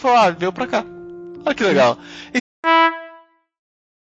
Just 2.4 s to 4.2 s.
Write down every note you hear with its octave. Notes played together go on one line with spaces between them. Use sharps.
E4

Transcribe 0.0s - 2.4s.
falaram, ah, veio pra cá. Olha que legal. E